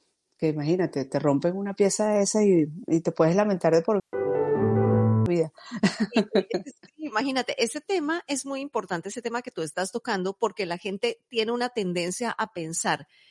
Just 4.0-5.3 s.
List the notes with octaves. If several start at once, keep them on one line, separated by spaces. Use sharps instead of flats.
G4 B4
D3
A4
A4
A2 G4
G4 B4
A2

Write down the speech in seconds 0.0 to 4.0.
que imagínate, te rompen una pieza de esa y, y te puedes lamentar de por